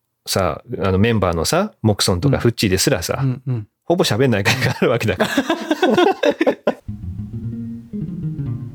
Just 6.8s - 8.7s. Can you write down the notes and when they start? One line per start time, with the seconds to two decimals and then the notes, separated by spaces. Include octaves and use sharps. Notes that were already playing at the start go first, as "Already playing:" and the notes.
6.88 G#2
7.03 F2
7.18 G#2
7.33 A#2
7.43 A#2
7.52 A#3
7.93 G#3
8.01 D#3
8.08 F3
8.23 D#3
8.38 C#3
8.46 A#2